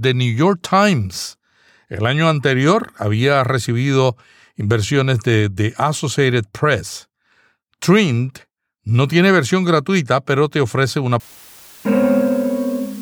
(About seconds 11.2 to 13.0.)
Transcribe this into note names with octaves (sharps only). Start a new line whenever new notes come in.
G#3 B3 C4 A#4 C5 C#5